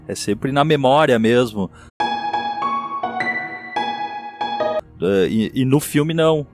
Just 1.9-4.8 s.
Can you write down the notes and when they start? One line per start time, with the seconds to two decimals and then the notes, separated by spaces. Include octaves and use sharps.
2.00 G#5
2.33 G#5
2.62 C#6
3.03 F#5
3.20 B6
3.76 G#5
4.41 G#5
4.60 D#5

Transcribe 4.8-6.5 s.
Uh, e, e no filme não.